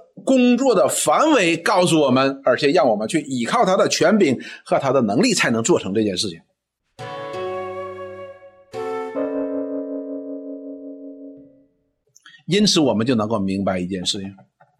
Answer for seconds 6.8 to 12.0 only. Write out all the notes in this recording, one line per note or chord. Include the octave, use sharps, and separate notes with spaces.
D3 E3 B3 C#5
G2 E4 F#4
C4 F#4 A4
C#4 A4 B4 C5 D5 D#5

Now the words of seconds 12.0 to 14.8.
因此，我们就能够明白一件事情：